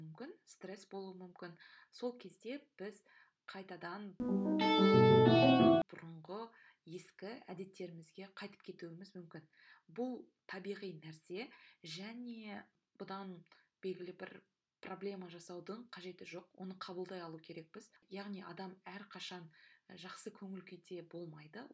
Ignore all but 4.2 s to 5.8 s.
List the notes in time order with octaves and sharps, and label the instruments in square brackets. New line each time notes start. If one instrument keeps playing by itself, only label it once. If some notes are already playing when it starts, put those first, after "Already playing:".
Already playing: [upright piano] B3
G3
D#4
[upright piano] D#4 [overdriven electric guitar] A4
[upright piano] G3
B2
B2
[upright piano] E3 [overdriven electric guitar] F#4
[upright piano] C4
E3